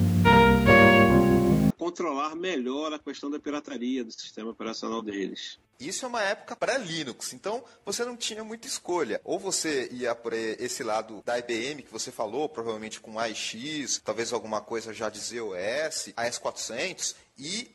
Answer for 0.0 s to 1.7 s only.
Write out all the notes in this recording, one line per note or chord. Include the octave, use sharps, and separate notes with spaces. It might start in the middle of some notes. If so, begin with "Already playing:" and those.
Already playing: G2 F3 A#3
C2 C3 G3 A#3 A#4
G#2 G3 A#3 F4 C#5
C#2 C3 G3 C4 F4
D#3 G#3 C4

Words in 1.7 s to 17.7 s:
controlar melhor a questão da pirataria do sistema operacional deles. Isso é uma época para Linux, então você não tinha muita escolha. Ou você ia por esse lado da IBM que você falou, provavelmente com AIX, talvez alguma coisa já de ZOS, AS400, e,